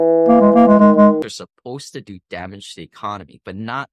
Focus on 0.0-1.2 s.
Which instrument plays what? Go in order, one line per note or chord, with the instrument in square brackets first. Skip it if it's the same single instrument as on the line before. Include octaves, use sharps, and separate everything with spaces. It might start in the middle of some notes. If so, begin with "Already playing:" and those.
Already playing: [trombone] E3
[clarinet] A#3
G#3
A#3
G#3
[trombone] D#3 [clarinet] G#3
[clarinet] G#3